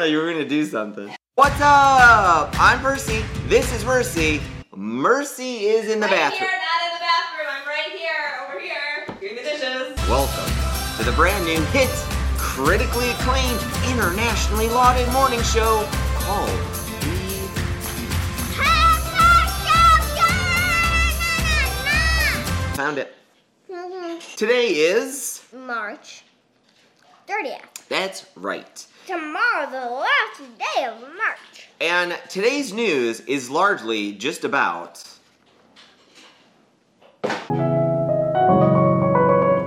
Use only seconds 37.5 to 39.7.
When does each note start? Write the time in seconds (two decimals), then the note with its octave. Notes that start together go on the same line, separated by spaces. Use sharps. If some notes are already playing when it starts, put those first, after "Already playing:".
Already playing: C#3 E3 B3 G#4 G#5
37.59 E5
37.77 E5
37.94 E5
38.09 D#5
38.22 E5
38.35 F#4 F#5
38.48 F#2 C#3 E3 G#3 C#5 C#6
38.61 D#5 D#6
38.75 C#5 C#6
39.02 C#5 C#6
39.15 B4 B5
39.28 C#5 C#6
39.42 C#5 C#6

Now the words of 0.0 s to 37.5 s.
You were gonna do something. What's up? I'm Mercy. This is Mercy. Mercy is in the right bathroom. here, not in the bathroom. I'm right here, over here, doing the dishes. Welcome to the brand new hit, critically acclaimed, internationally lauded morning show called Found It. Mm-hmm. Today is. March 30th. That's right. Tomorrow, the last day of March. And today's news is largely just about.